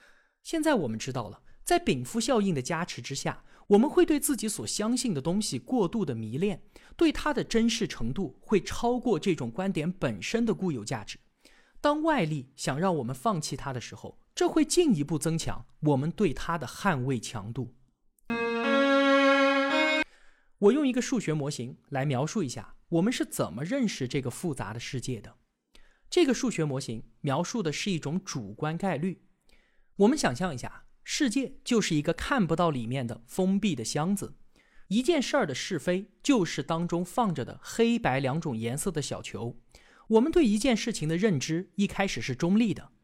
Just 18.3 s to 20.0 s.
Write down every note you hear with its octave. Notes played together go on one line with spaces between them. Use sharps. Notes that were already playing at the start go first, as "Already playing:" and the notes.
Already playing: A#3
C#4
D#4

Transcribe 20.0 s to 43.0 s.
我用一个数学模型来描述一下我们是怎么认识这个复杂的世界的。这个数学模型描述的是一种主观概率。我们想象一下，世界就是一个看不到里面的封闭的箱子，一件事儿的是非就是当中放着的黑白两种颜色的小球。我们对一件事情的认知一开始是中立的。